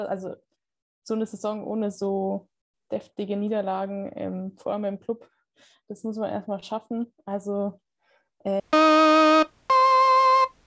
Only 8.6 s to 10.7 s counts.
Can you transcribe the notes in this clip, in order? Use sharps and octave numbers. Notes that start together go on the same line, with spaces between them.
D#4
C5